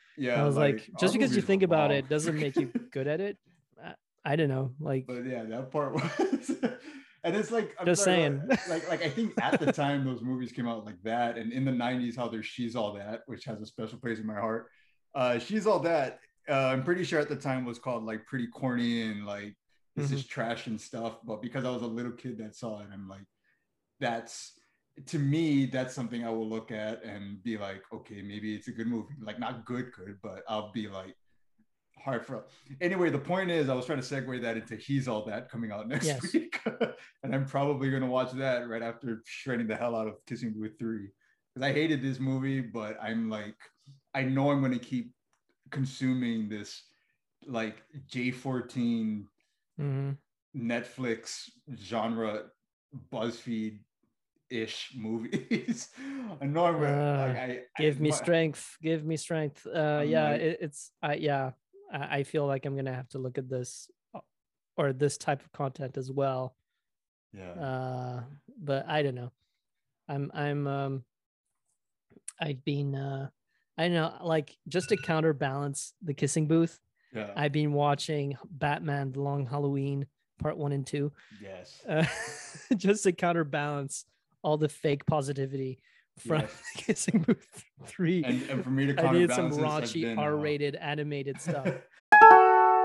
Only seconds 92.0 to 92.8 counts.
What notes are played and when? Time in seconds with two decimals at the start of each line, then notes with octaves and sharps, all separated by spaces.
92.12 G#5
92.21 A4
92.30 F#4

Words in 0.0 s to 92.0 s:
Yeah, I was like, our just because you think about it doesn't make you good at it. I, I don't know. Like, but yeah, that part was, and it's like I'm Just saying. like, like like I think at the time those movies came out like that, and in the '90s, how there's "She's All That," which has a special place in my heart. Uh, "She's All That," uh, I'm pretty sure at the time was called like pretty corny and like this Mm-hmm. is trash and stuff. But because I was a little kid that saw it, I'm like, that's to me, that's something I will look at and be like, okay, maybe it's a good movie. Like not good, good, but I'll be like hard for. Anyway, the point is, I was trying to segue that into He's All That coming out next Yes. week, and I'm probably gonna watch that right after shredding the hell out of Kissing Booth Three because I hated this movie, but I'm like, I know I'm gonna keep consuming this like J14 mhm. Netflix genre BuzzFeed ish movies. I know Uh, like I give I, me my- strength. Give me strength. Uh, I'm yeah, like- it, it's, I, yeah, I, feel like I'm gonna have to look at this or this type of content as well. Yeah. uh but i don't know i'm i'm um i've been uh i don't know like just to counterbalance the kissing booth yeah. i've been watching batman the long halloween part one and two yes. uh, just to counterbalance all the fake positivity from Yes. kissing booth three And, and for me to i needed some raunchy been, uh, r-rated animated stuff